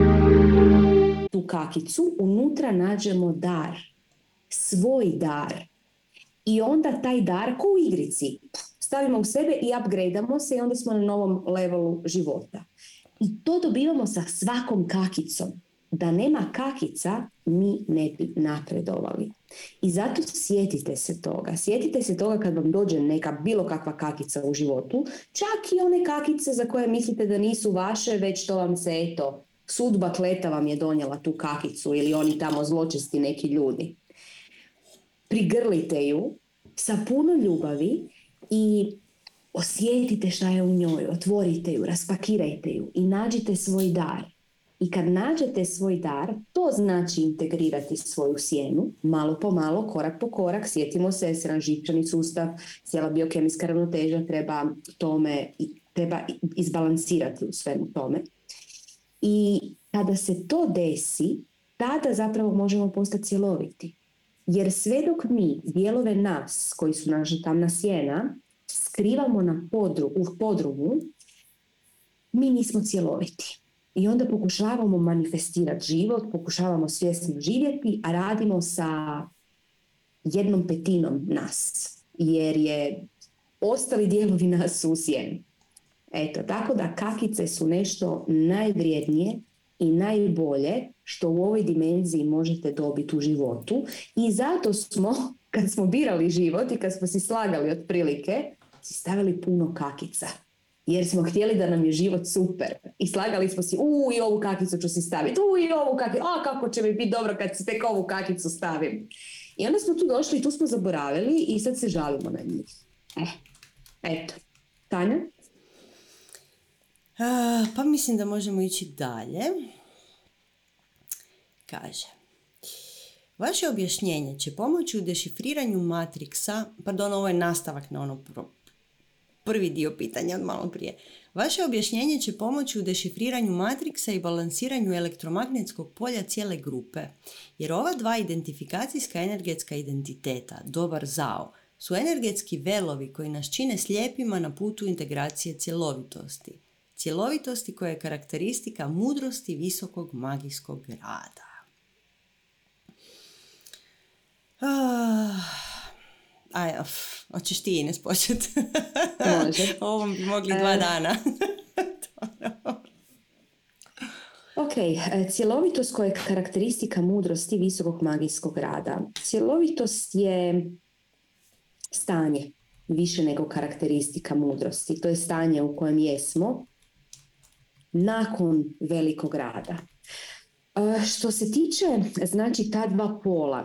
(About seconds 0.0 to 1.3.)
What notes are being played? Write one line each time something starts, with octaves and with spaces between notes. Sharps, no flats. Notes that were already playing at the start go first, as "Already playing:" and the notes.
Already playing: D#2 D#3 G#3 G4
G4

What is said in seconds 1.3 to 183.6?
tu kakicu, unutra nađemo dar. Svoj dar. I onda taj dar ko u igrici stavimo u sebe i upgradeamo se i onda smo na novom levelu života. I to dobivamo sa svakom kakicom. Da nema kakica, mi ne bi napredovali. I zato sjetite se toga. Sjetite se toga kad vam dođe neka bilo kakva kakica u životu, čak i one kakice za koje mislite da nisu vaše, već to vam se eto, sudba kleta vam je donijela tu kakicu ili oni tamo zločesti neki ljudi. Prigrlite ju sa puno ljubavi i osjetite šta je u njoj, otvorite ju, raspakirajte ju i nađite svoj dar. I kad nađete svoj dar, to znači integrirati svoju sjenu, malo po malo, korak po korak, sjetimo se, sranživčani sustav, cijela biokemijska ravnoteža treba tome, treba izbalansirati u svemu tome. I kada se to desi, tada zapravo možemo postati cjeloviti. Jer sve dok mi dijelove nas, koji su naša tamna sjena, skrivamo na podru, u podrumu, mi nismo cjeloviti. I onda pokušavamo manifestirati život, pokušavamo svjesno živjeti, a radimo sa jednom petinom nas. Jer je ostali dijelovi nas u. Eto, tako da kakice su nešto najvrijednije i najbolje što u ovoj dimenziji možete dobiti u životu i zato smo, kad smo birali život i kad smo si slagali otprilike, si stavili puno kakica. Jer smo htjeli da nam je život super. I slagali smo si, u i ovu kakicu ću si staviti, u i ovu kakicu, a kako će mi biti dobro kad si tek ovu kakicu stavim. I onda smo tu došli i tu smo zaboravili i sad se žalimo na njih. Eh, eto. Tanja? pa mislim da možemo ići dalje. Kaže, Vaše objašnjenje će pomoći u dešifriranju matriksa, pardon, ovo je nastavak na ono prvi dio pitanja od malo prije. Vaše objašnjenje će pomoći u dešifriranju matriksa i balansiranju elektromagnetskog polja cijele grupe, jer ova dva identifikacijska energetska identiteta, dobar zao, su energetski velovi koji nas čine slijepima na putu integracije cjelovitosti. Cjelovitosti koja je karakteristika mudrosti visokog magijskog rada. Ah, aj, hoćeš ti Ines počet? Može. Ovo bi mogli dva e. dana. ok, e, cjelovitost koja je karakteristika mudrosti visokog magijskog rada. Cjelovitost je stanje više nego karakteristika mudrosti. To je stanje u kojem jesmo nakon velikog rada. Što se tiče znači ta dva pola,